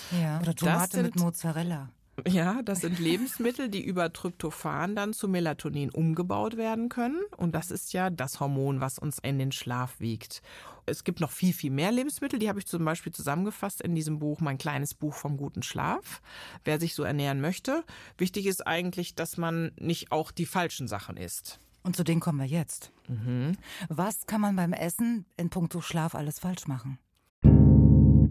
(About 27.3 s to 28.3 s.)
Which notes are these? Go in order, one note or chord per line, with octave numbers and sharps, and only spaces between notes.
D2 G#2 C3